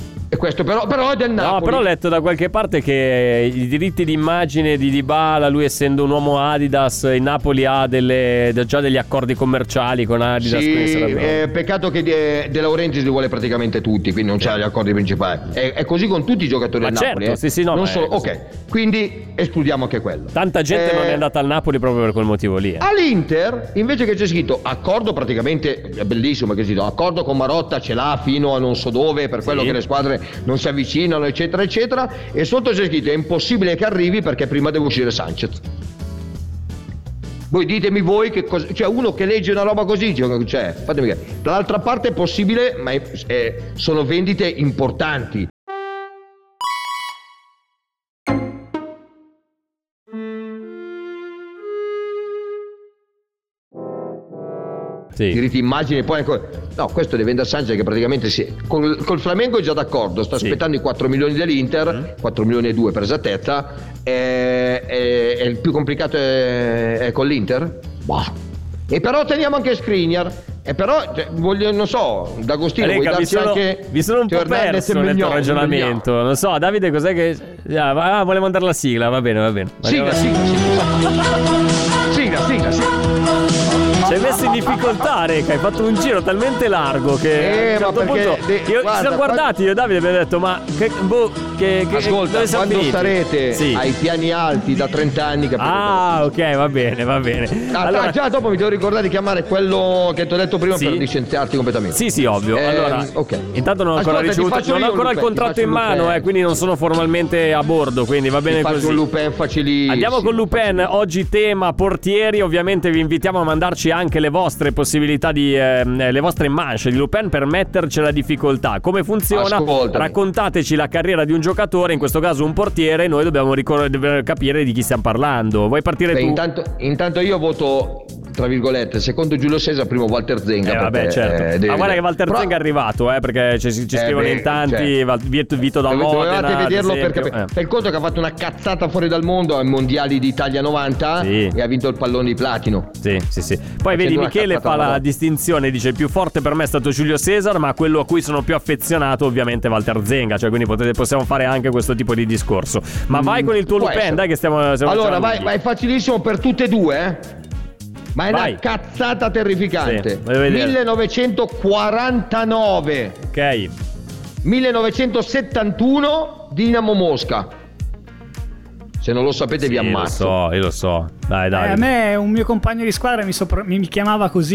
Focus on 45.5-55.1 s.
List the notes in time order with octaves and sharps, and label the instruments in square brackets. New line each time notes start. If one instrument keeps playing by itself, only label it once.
[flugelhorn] G4
[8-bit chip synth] B5 C#6
[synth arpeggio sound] A1 C4 C#4 F4 C7
D#4
[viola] A3
F4
G#4
[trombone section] B2 E3 G3 G#3 A#3 C4
A#2 D3 E3 F#3 G3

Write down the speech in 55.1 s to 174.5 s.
Sì. Diritti immagini, poi ancora. No, questo deve vendere Sanchez che praticamente si. Col, col Flamengo è già d'accordo, sta Sì. aspettando i 4 milioni dell'Inter, Mm. 4 milioni e 2 per esattezza. E- e il più complicato è, è con l'Inter? Bah. E però teniamo anche Skriniar. E però, cioè, voglio, non so, D'Agostino, vuoi Raga, mi darci sono, anche. mi sono un po' perso nel tuo ragionamento. Non so, Davide, cos'è che. Ah, ah, volevo mandare la sigla, va bene, va bene. Sigla, sigla, sigla. Sigla, sigla, sigla. Ci hai messo in difficoltà, Reca. Hai fatto un giro talmente largo che. Eh, a un certo perché- punto. de- io, guarda, ci siamo guardati, io e Davide abbiamo detto, ma. Che, boh, che, che, Ascolta, dove quando finiti? sarete Sì. ai piani alti da 30 anni capite Ah, ok, va bene, va bene. Ah, Allora, già dopo mi devo ricordare di chiamare quello che ti ho detto prima Sì. per licenziarti completamente. Sì, sì, ovvio. Eh, allora, ok. intanto non ho ancora Ascolta, ricevuto. Non ho ancora il contratto in mano, eh, quindi non sono formalmente a bordo. Quindi va bene così. un Lupin facilissimo. Andiamo con Lupin, oggi tema portieri, ovviamente vi invitiamo a mandarci anche le vostre possibilità di ehm, le vostre manche di Lupin per metterci la difficoltà. Come funziona? Ascoltami. Raccontateci la carriera di un giocatore, in questo caso un portiere, noi dobbiamo ricor- capire di chi stiamo parlando. Vuoi partire Beh, tu? intanto, intanto io voto tra virgolette secondo Giulio Cesar primo Walter Zenga Eh, vabbè, certo. eh, Ma guarda che Walter Però- Zenga è arrivato, eh, perché ci, ci Eh, scrivono beh, in tanti. Val- Vito, da Dove- Modena. Dovevate vederlo esempio. perché Eh. il conto che ha fatto una cazzata fuori dal mondo ai mondiali d'Italia 90 Sì. e ha vinto il pallone di platino. Sì, sì, sì. Poi vedi, Michele fa la distinzione, dice il più forte per me è stato Giulio Cesar, ma quello a cui sono più affezionato ovviamente è Walter Zenga, cioè quindi potete- possiamo fare anche questo tipo di discorso. Ma vai con il tuo Mm, Lupin, essere. dai che stiamo... stiamo Allora, vai, vai facilissimo per tutte e due, eh? Ma è Vai. una cazzata terrificante. Sì, voglio vedere. 1949, Ok. 1971, Dinamo Mosca. Se non lo sapete vi Sì, lo ammazzo. so, io lo so. Dai, Eh, dai. a me un mio compagno di squadra mi, sopra- mi- mi chiamava così.